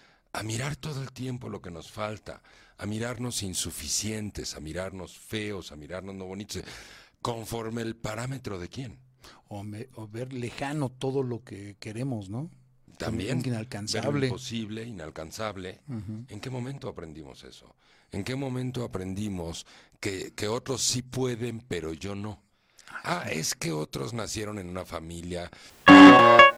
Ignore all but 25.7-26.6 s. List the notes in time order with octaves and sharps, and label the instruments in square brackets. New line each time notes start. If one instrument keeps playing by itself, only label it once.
[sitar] F#2 [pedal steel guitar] C#5
[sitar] B2
A#2
[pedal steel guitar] C#5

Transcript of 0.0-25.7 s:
a mirar todo el tiempo lo que nos falta, a mirarnos insuficientes, a mirarnos feos, a mirarnos no bonitos, conforme el parámetro de quién? O, ver lejano todo lo que queremos, ¿no? También. Inalcanzable. imposible, inalcanzable. ¿En qué momento aprendimos eso? ¿En qué momento aprendimos que, que otros sí pueden, pero yo no? Ah, es que otros nacieron en una familia